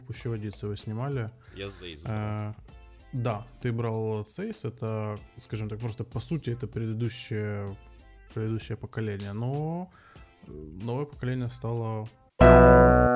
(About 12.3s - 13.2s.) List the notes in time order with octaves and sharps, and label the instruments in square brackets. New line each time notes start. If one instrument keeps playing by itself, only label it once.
[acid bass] B1 [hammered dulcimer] B2 [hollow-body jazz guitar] F3 E5 [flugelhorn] B4